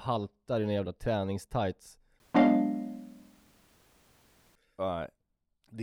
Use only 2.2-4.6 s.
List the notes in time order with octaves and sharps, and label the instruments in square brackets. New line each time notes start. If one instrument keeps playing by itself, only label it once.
[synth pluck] F#3 G#3 B3 D4 D#5 F5